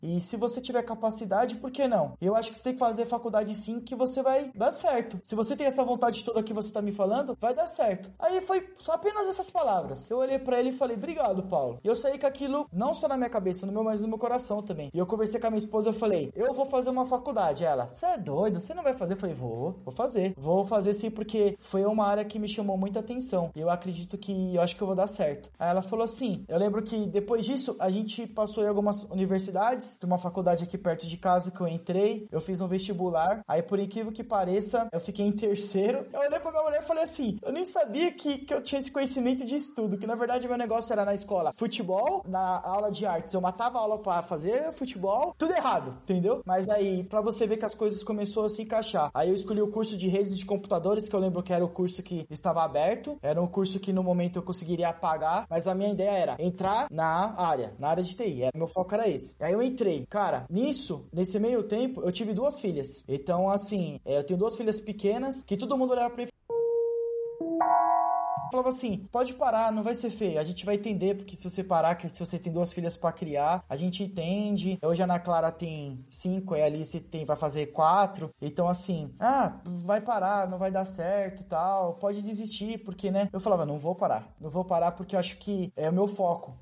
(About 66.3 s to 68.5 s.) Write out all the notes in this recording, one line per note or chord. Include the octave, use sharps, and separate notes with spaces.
A#4
E4
F5 F#5 G#5 A#5 B5 C#6